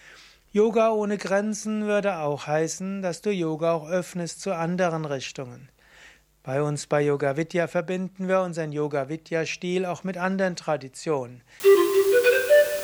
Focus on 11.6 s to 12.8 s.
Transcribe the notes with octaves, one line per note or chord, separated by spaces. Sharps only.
G4
F4
G4
B4
B4
C5
D5